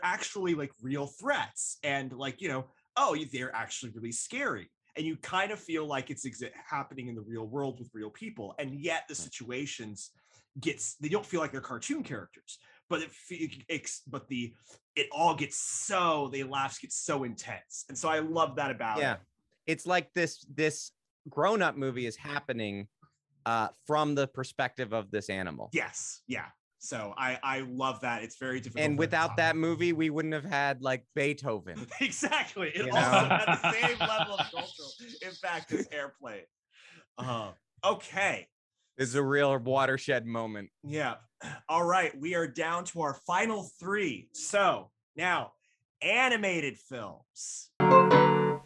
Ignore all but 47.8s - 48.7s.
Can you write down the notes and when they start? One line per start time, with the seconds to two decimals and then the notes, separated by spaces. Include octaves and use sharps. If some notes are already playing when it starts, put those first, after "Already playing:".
Already playing: D3 F#3 A#3
47.91 C5
48.11 D3 F#3 A#3 B4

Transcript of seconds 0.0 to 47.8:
actually like real threats and like you know oh they're actually really scary. And you kind of feel like it's happening in the real world with real people. And yet the situations gets they don't feel like they're cartoon characters but it it's but the it all gets so the laughs get so intense. And so i love that about yeah. it it's like this this grown-up movie is happening uh from the perspective of this animal yes yeah so i i love that it's very difficult and without that movie we wouldn't have had like beethoven exactly it You also know? had the same level of cultural impact as airplane uh, okay this is a real watershed moment Yeah. All right. We are down to our final three. So now, animated films.